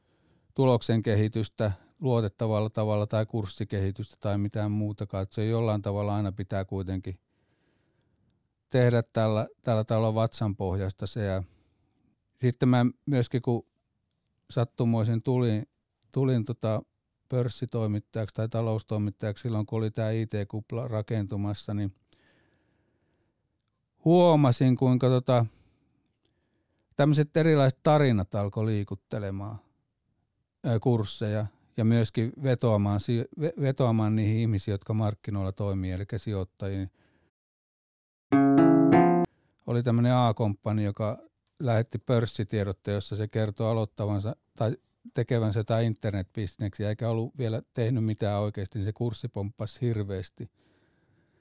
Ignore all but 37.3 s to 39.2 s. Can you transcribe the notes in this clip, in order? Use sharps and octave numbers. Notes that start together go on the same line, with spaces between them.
C#3
E3
F3 B3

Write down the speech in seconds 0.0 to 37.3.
tuloksen kehitystä luotettavalla tavalla tai kurssikehitystä tai mitään muutakaan. Että se jollain tavalla aina pitää kuitenkin tehdä tällä, tällä tavalla vatsan pohjasta se. Ja sitten mä myöskin kun sattumoisin tulin, tulin tota pörssitoimittajaksi tai taloustoimittajaksi silloin, kun oli tämä IT-kupla rakentumassa, niin huomasin, kuinka tota, tämmöiset erilaiset tarinat alkoi liikuttelemaan kursseja ja myöskin vetoamaan, vetoamaan niihin ihmisiin, jotka markkinoilla toimii, eli sijoittajiin.